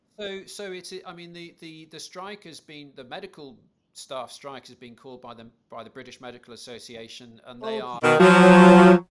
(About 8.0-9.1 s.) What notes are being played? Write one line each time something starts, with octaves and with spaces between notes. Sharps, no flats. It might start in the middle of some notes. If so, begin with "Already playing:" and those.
B2 D#3
F3 F#3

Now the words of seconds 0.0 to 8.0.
So, so it's. I mean, the the the strike has been the medical staff strike has been called by the by the British Medical Association, and they oh,